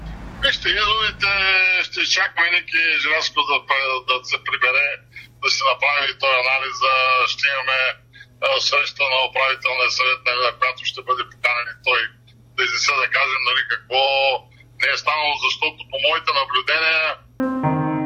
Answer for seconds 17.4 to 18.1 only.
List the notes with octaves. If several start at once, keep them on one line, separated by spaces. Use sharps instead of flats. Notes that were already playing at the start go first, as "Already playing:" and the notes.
Already playing: C4
D#3